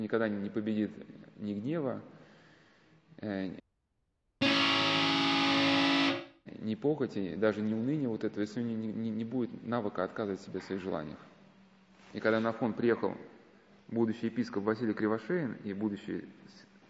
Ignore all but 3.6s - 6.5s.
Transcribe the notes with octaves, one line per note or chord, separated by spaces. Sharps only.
C#4 E4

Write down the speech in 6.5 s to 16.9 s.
ни похоти, даже ни уныния вот этого, если у него не, не, не будет навыка отказывать себе в своих желаниях. И когда на фон приехал будущий епископ Василий Кривошеин и будущий